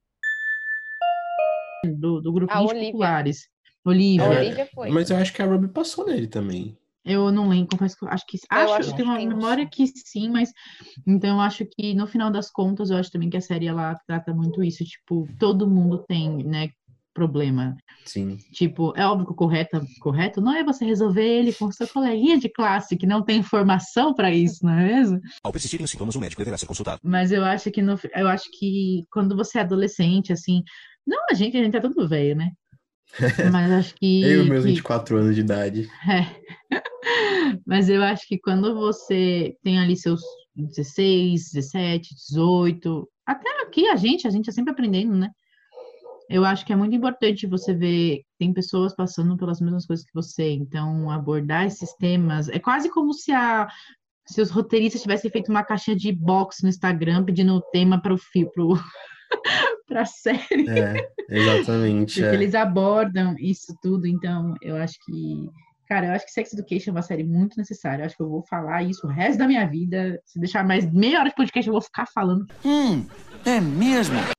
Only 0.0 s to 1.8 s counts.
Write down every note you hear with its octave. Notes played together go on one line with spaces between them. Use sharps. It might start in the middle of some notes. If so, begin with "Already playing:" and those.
A6
F5
D#5